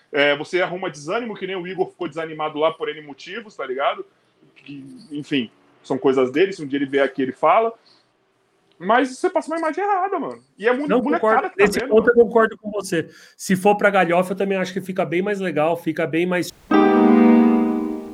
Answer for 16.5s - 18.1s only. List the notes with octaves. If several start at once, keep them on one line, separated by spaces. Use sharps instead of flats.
G#3 A#3 B3 D#4 G4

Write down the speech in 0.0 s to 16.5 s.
É, você arruma desânimo, que nem o Igor ficou desanimado lá por N motivos, tá ligado? Que, enfim, são coisas dele. Se um dia ele vier aqui, ele fala. Mas você passa uma imagem errada, mano. E é muito Não concordo. tá Nesse vendo, ponto mano. eu concordo com você. Se for pra galhofa, eu também acho que fica bem mais legal, fica bem mais